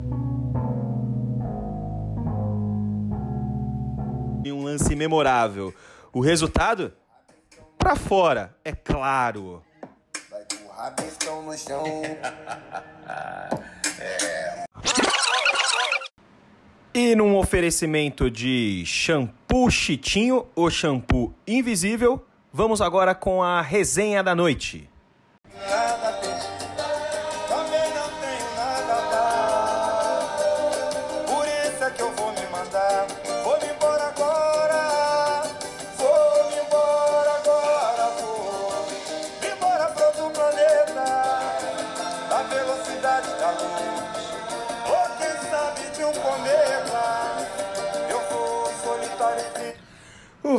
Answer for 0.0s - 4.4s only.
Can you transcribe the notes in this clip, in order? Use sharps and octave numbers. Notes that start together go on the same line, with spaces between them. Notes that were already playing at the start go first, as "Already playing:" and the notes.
Already playing: C#2 B2
C#4
C#2 B2 A#3
G#1 G#2
A#3
G#1 G#2 G#3
C#2 B2 G#3
C#2 B2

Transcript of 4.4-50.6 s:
em um lance memorável. O resultado? Para fora, é claro. Vai com o rabistão no chão. é. E num oferecimento de shampoo Chitinho, o shampoo invisível, vamos agora com a resenha da noite. O